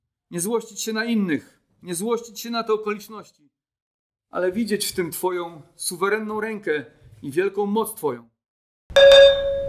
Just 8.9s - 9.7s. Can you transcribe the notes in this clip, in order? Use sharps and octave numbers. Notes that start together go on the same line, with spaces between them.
C#5
C#5